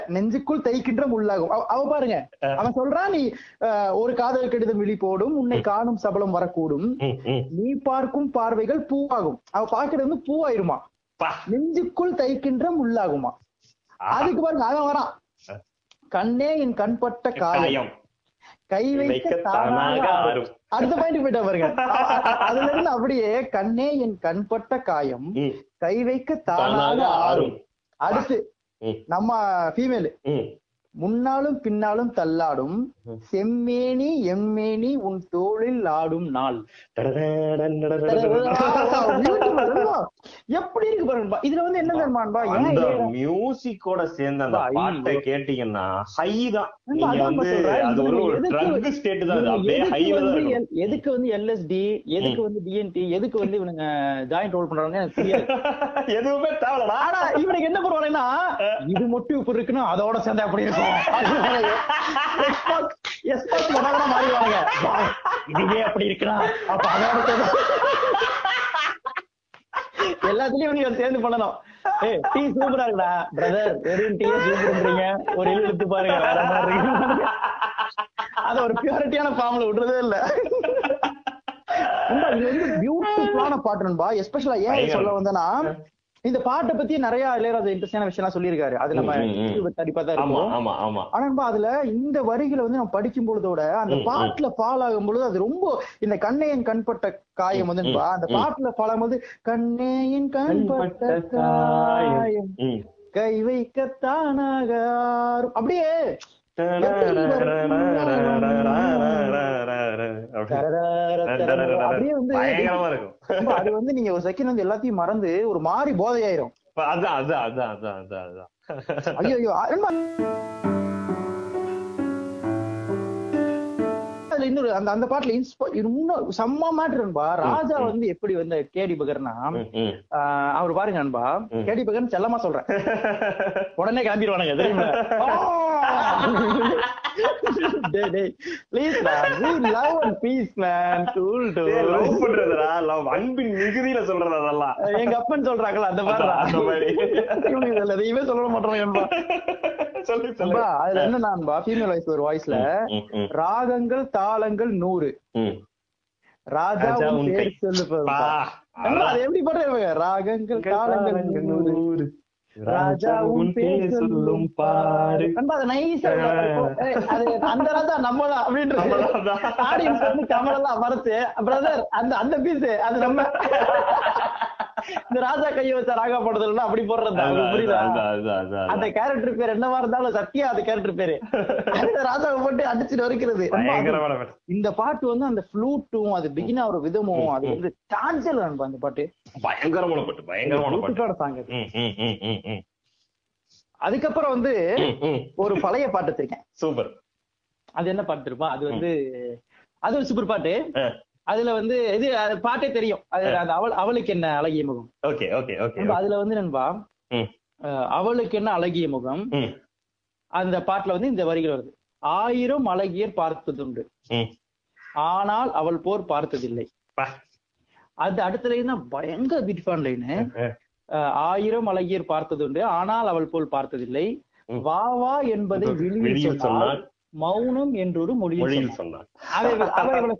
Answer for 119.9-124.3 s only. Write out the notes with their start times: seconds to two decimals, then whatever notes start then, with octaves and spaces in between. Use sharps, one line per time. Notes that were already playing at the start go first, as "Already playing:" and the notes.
Already playing: E4
120.19 A3
120.64 G2
121.09 F#3
121.54 F#4
121.98 C#4
122.43 A2
122.89 G3
123.33 D4
123.79 A3